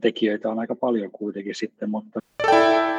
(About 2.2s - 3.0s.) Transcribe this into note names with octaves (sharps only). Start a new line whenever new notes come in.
E4 A4 D5 G5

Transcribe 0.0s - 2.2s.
tekijöitä on aika paljon kuitenkin sitten, mutta